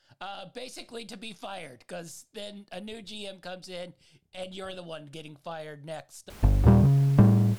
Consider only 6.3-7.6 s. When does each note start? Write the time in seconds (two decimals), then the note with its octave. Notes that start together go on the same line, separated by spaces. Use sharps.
6.43 G1
6.65 D#2 A#2 G3
6.83 C#3
7.18 A2 G3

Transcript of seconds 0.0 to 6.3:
Uh, basically to be fired because then a new GM comes in and you're the one getting fired next